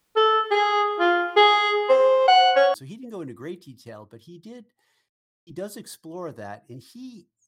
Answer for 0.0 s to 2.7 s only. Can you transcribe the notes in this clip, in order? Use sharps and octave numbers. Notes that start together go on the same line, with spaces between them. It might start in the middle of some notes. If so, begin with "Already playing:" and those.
A4
G#4
F4
G#4
C5
F#5
C#5